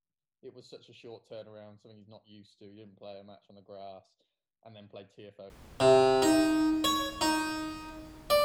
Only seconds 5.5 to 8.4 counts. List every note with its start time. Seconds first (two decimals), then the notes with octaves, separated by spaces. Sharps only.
5.80 C3
6.22 D#4
6.84 C#5
7.21 D#4
8.30 D5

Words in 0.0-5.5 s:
it was such a short turnaround, something he's not used to. He didn't play a match on the grass, and then played TFO.